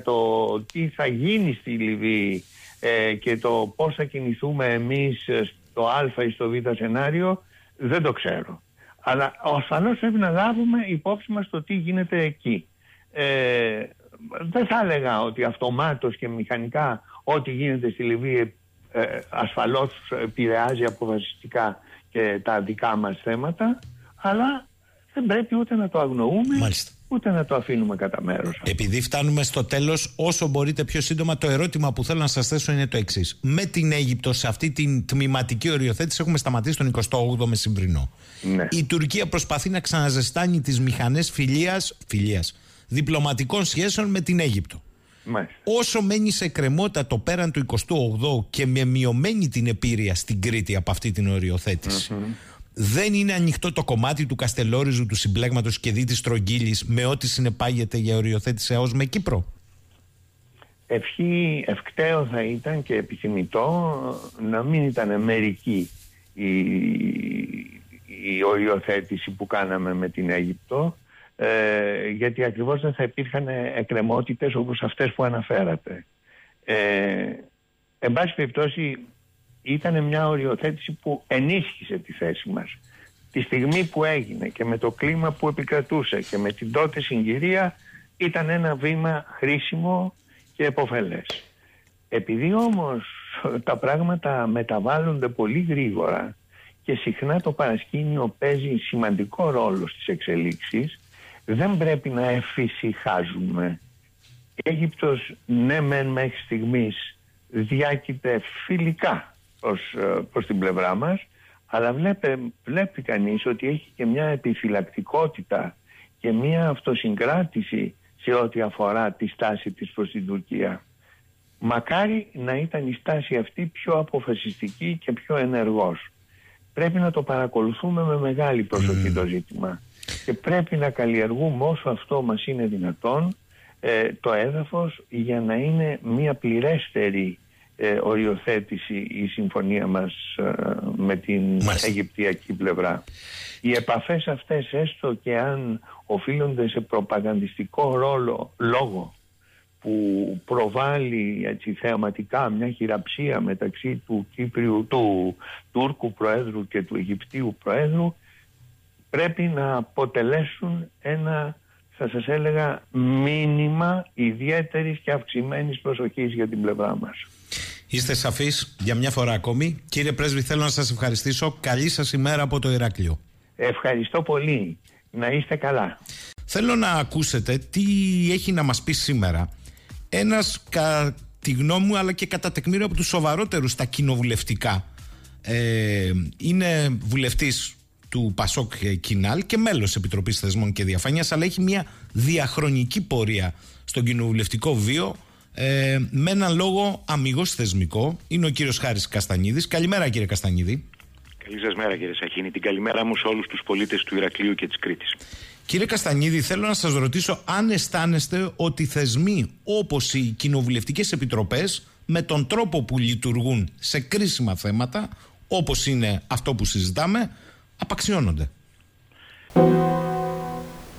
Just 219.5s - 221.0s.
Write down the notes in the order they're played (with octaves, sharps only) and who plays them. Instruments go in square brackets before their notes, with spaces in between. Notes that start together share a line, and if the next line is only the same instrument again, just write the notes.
[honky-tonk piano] E3 B3 F#4 C5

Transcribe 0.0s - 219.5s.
το τι θα γίνει στη Λιβύη ε, και το πώς θα κινηθούμε εμείς στο α ή στο β σενάριο, δεν το ξέρω. Αλλά ασφαλώς πρέπει να λάβουμε υπόψη μας το τι γίνεται εκεί. Ε, δεν θα έλεγα ότι αυτομάτως και μηχανικά ό,τι γίνεται στη Λιβύη ε, ασφαλώς επηρεάζει αποφασιστικά και τα δικά μας θέματα αλλά δεν πρέπει ούτε να το αγνοούμε Μάλιστα. ούτε να το αφήνουμε κατά μέρος. Επειδή φτάνουμε στο τέλος, όσο μπορείτε πιο σύντομα, το ερώτημα που θέλω να σας θέσω είναι το εξής. Με την Αίγυπτο σε αυτή την τμηματική οριοθέτηση έχουμε σταματήσει τον 28ο μεσημβρινό. Ναι. Η Τουρκία προσπαθεί να ξαναζεστάνει τις μηχανές φιλίας, φιλίας, διπλωματικών σχέσεων με την Αίγυπτο. Μάλιστα. Όσο μένει σε κρεμότητα το πέραν του 28ου και με μειωμένη την επίρρεια στην Κρήτη από αυτή την οριοθετηση δεν είναι ανοιχτό το κομμάτι του Καστελόριζου, του συμπλέγματος και δι της Τρογγύλη με ό,τι συνεπάγεται για οριοθέτηση ΑΟΣ με Κύπρο. Ευχή, ευκταίο θα ήταν και επιθυμητό να μην ήταν μερική η, η οριοθέτηση που κάναμε με την Αίγυπτο ε, γιατί ακριβώς δεν θα υπήρχαν εκκρεμότητες όπως αυτές που αναφέρατε. Ε, εν πάση περιπτώσει ήταν μια οριοθέτηση που ενίσχυσε τη θέση μας. Τη στιγμή που έγινε και με το κλίμα που επικρατούσε και με την τότε συγκυρία ήταν ένα βήμα χρήσιμο και εποφελές. Επειδή όμως τα πράγματα μεταβάλλονται πολύ γρήγορα και συχνά το παρασκήνιο παίζει σημαντικό ρόλο στις εξελίξεις δεν πρέπει να εφησυχάζουμε. Η Αίγυπτος ναι μεν μέχρι στιγμής διάκειται φιλικά προς, ε, προς την πλευρά μας αλλά βλέπει, βλέπει κανείς ότι έχει και μια επιφυλακτικότητα και μια αυτοσυγκράτηση σε ό,τι αφορά τη στάση της προς την Τουρκία. Μακάρι να ήταν η στάση αυτή πιο αποφασιστική και πιο ενεργός. Πρέπει να το παρακολουθούμε με μεγάλη προσοχή το ζήτημα και πρέπει να καλλιεργούμε όσο αυτό μας είναι δυνατόν ε, το έδαφος για να είναι μια πληρέστερη ε, οριοθέτηση η συμφωνία μας ε, με την Μάλιστα. Αιγυπτιακή πλευρά. Οι επαφές αυτές έστω και αν οφείλονται σε προπαγανδιστικό ρόλο λόγο που προβάλλει έτσι, θεαματικά μια χειραψία μεταξύ του Κύπριου, του Τούρκου Προέδρου και του Αιγυπτίου Προέδρου πρέπει να αποτελέσουν ένα θα σας έλεγα μήνυμα ιδιαίτερης και αυξημένης προσοχής για την πλευρά μας. Είστε σαφείς για μια φορά ακόμη. Κύριε Πρέσβη, θέλω να σας ευχαριστήσω. Καλή σας ημέρα από το Ηράκλειο. Ευχαριστώ πολύ. Να είστε καλά. Θέλω να ακούσετε τι έχει να μας πει σήμερα ένας κατά τη γνώμη μου αλλά και κατά τεκμήριο από τους σοβαρότερους στα κοινοβουλευτικά ε, είναι βουλευτής του Πασόκ Κινάλ και μέλος Επιτροπής Θεσμών και Διαφάνειας αλλά έχει μια διαχρονική πορεία στον κοινοβουλευτικό βίο ε, με έναν λόγο αμυγός θεσμικό είναι ο κύριος Χάρης Καστανίδης Καλημέρα κύριε Καστανίδη Καλή σας μέρα κύριε Σαχίνη. Την καλημέρα μου σε όλους τους πολίτες του Ηρακλείου και της Κρήτης. Κύριε Καστανίδη, θέλω να σας ρωτήσω αν αισθάνεστε ότι θεσμοί όπως οι κοινοβουλευτικές επιτροπές με τον τρόπο που λειτουργούν σε κρίσιμα θέματα όπως είναι αυτό που συζητάμε απαξιώνονται;